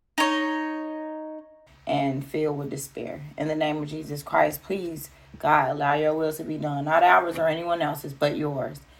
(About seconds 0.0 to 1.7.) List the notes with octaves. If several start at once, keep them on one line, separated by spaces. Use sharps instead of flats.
D#4 C#5